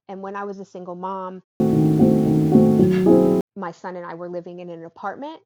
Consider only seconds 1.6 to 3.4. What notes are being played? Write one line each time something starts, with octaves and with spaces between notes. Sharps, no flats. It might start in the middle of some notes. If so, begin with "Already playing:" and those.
Already playing: D#3 A3 C4 F#4
D#3
A3 C4 F#4
D#3
A3 C4 F#4
F#3
C4 E4 G#4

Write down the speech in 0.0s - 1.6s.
And when I was a single mom,